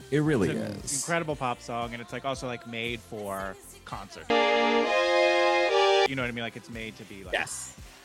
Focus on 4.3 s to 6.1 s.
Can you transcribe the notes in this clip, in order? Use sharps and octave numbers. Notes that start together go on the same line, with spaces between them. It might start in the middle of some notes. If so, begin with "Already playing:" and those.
Already playing: A#3 D4 G#4 D5
F4 C5 D#5 G#5
G4 A#4 D5 G#5